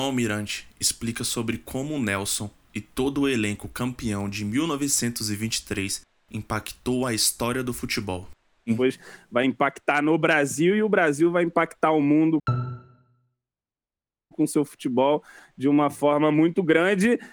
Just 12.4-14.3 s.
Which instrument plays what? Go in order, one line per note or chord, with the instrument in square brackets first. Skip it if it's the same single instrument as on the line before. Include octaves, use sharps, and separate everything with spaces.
[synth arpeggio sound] B2 E6